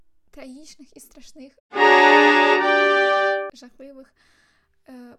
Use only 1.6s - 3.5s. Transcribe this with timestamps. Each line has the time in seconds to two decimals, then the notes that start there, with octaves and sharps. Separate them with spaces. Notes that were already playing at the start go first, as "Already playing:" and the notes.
1.75 D4 F#4 G#4 C#5 A5 A#5
2.60 G4 D5 G5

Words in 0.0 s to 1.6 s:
трагічних і страшних,